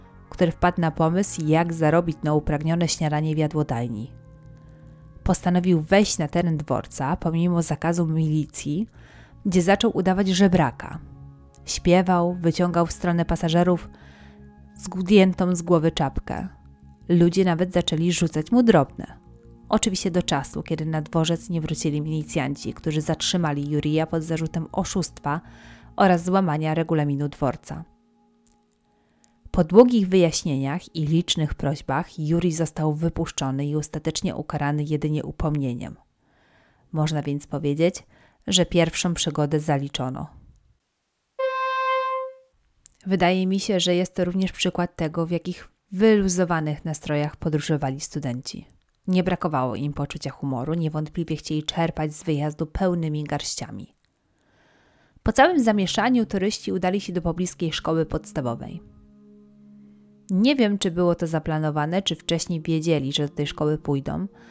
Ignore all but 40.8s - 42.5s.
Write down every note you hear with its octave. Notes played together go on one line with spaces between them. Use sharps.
C5